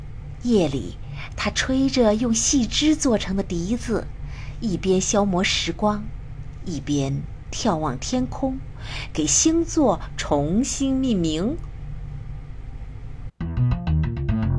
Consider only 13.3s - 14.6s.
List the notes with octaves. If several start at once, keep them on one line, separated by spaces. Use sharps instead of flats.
E2
B2
F3
D#2
A#2
C#2
A2
F1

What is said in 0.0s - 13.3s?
夜里，他吹着用细枝做成的笛子，一边消磨时光，一边眺望天空，给星座重新命名。